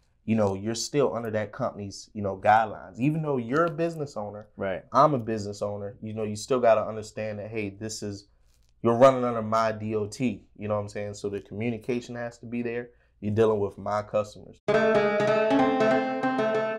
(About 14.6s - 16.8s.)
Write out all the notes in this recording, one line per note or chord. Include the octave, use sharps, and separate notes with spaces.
G#3
A3
G#3
G#3
A3
C#4
C4
A3
C4
C4
A3
A3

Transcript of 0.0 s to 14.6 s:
you know, you're still under that company's you know guidelines, even though you're a business owner. Right. I'm a business owner, you know, you still got to understand that, hey, this is, you're running under my DOT, you know what I'm saying? So the communication has to be there. You're dealing with my customers.